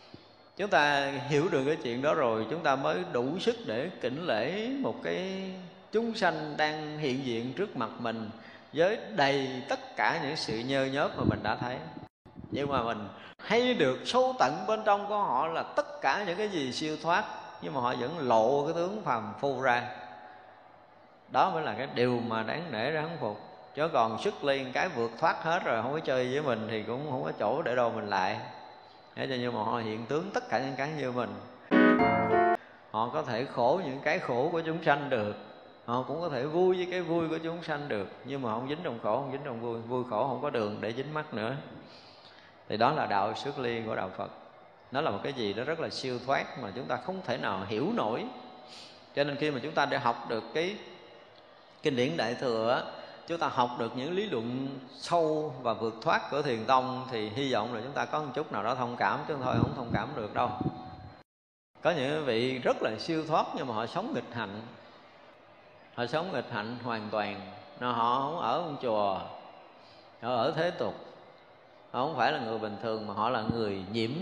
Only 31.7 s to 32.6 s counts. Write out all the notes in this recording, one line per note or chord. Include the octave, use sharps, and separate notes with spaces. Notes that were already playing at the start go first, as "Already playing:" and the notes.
F#3 G#3 B3 D#4 F#4
F2 A2 C#4 F5 A#5 C7
A3 F4 F#4